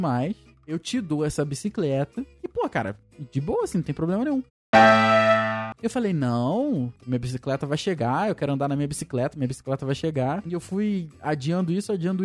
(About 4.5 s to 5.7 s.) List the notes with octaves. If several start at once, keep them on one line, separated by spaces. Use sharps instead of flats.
A2 E5 G5